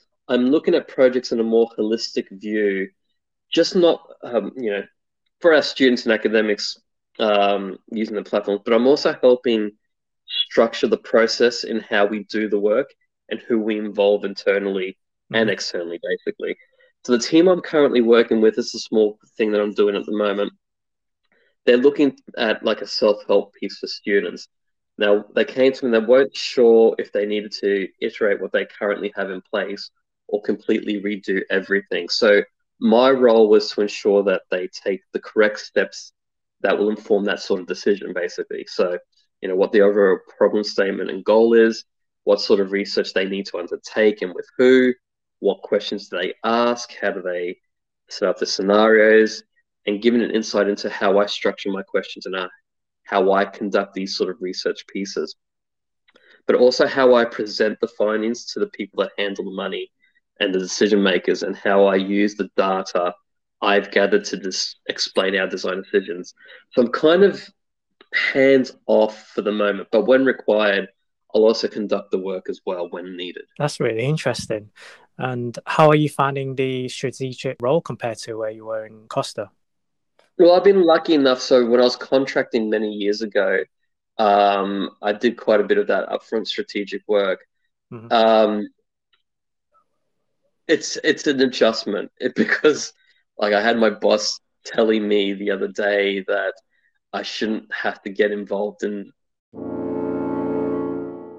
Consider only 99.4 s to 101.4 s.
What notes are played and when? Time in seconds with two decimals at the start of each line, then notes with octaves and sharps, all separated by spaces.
99.55 F2 A#2 C#4 D#4 A4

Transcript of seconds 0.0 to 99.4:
I'm looking at projects in a more holistic view, just not, um, you know, for our students and academics, um, using the platform, but I'm also helping structure the process in how we do the work and who we involve internally mm-hmm. and externally, basically. So the team I'm currently working with is a small thing that I'm doing at the moment. They're looking at like a self-help piece for students. Now they came to me, and they weren't sure if they needed to iterate what they currently have in place or completely redo everything. So my role was to ensure that they take the correct steps that will inform that sort of decision, basically. So, you know, what the overall problem statement and goal is, what sort of research they need to undertake and with who, what questions do they ask, how do they set up the scenarios, and given an insight into how I structure my questions and uh, how I conduct these sort of research pieces. But also how I present the findings to the people that handle the money and the decision makers, and how I use the data I've gathered to explain our design decisions. So I'm kind of hands off for the moment, but when required, I'll also conduct the work as well when needed. That's really interesting. And how are you finding the strategic role compared to where you were in Costa? Well, I've been lucky enough. So when I was contracting many years ago, um, I did quite a bit of that upfront strategic work. Mm-hmm. Um, it's it's an adjustment it, because like I had my boss telling me the other day that I shouldn't have to get involved in